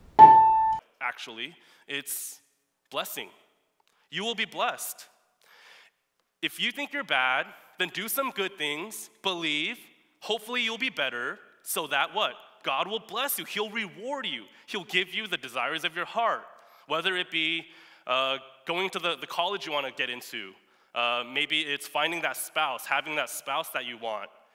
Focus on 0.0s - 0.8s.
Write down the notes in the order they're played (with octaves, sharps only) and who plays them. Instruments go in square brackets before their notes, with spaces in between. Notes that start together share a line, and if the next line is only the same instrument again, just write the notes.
[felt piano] A5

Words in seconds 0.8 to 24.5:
actually. It's blessing. You will be blessed. If you think you're bad, then do some good things, believe, hopefully you'll be better, so that what? God will bless you. He'll reward you. He'll give you the desires of your heart, whether it be uh, going to the, the college you want to get into. Uh, maybe it's finding that spouse, having that spouse that you want,